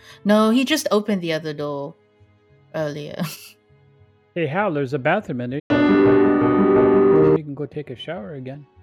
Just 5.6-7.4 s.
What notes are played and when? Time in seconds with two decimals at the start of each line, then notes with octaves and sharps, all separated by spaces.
5.70 B2 D4
5.88 G3
6.05 B2
6.24 G3
6.41 B2
6.58 G3
6.76 B2
6.94 G3
7.11 D#3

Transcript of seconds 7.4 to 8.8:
You can go take a shower again.